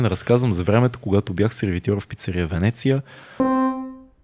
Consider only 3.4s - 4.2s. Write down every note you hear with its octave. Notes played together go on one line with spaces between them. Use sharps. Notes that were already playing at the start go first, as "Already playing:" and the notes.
Already playing: C4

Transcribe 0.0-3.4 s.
Разказвам за времето, когато бях сервитьор в пицария Венеция